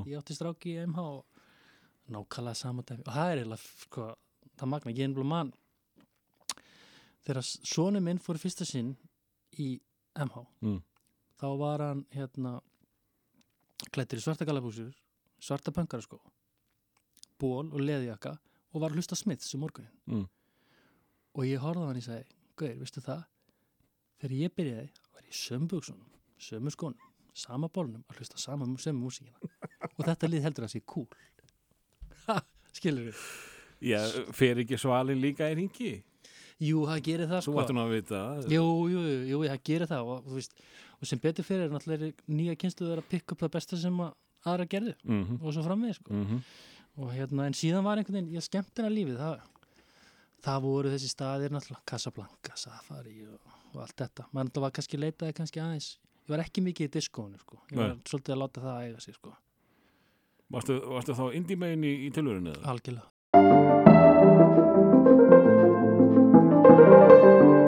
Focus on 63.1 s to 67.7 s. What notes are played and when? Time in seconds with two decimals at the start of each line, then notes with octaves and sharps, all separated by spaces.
63.34 G2 F5
63.51 D3
63.69 D4
63.86 E2 E5
64.03 D4
64.21 G3
64.39 E4
64.57 E4
64.74 G3
64.92 C4
65.06 C5
65.10 C4
65.19 A#4
65.28 F3 C5
65.45 A2
65.63 F4
65.81 A2
65.99 C4
66.16 C4
66.34 E3
66.51 D4
66.64 C5
66.69 E3
66.78 A#4
66.86 G3
66.92 C5
67.01 D3 D5
67.10 C5
67.23 G3
67.40 D3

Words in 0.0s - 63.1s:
Ég átti stráki í MH og nákvæmlega sama dæmi. Og það er eiginlega, sko, það magna. Ég er einblum mann. Þegar sonu minn fór fyrsta sinn í MH mm. Þá var hann hérna klættur í svarta galabúsur svarta pöngaraskó ból og leðjaka og var að hlusta Smiths um morgunin Mm. og ég horfði á hann og sagði Gauður, veistu það? Þegar ég byrjaði var ég sömbugsunum, sömu skónum sama bólnum að hlusta sama sömu músíkina. Og þetta lið heldur að sé cool. Ha, skilur við já, fer ekki svalin líka í ringi Jú, það gerir það þú sko ættu nú að vita. Jú, jú, jú, jú, það gerir það og, veist, og sem betur fyrir er náttúrulega nýja kynslu að pikka upp það besta sem að aðra gerðu Mhm, og svo framvegis sko. mhm. og hérna, en síðan var einhvern veginn, ég skemmtina lífið það, það voru þessi staðir náttúrulega, Casablanca, Safari og, og allt þetta, maður náttúrulega var kannski leitaði kannski aðeins, ég var ekki mikið í diskónu sko, ég var Nei. svolítið að láta það eiga sig sko, varstu, varstu þá indie megin í, í tilvörinu algjörlega,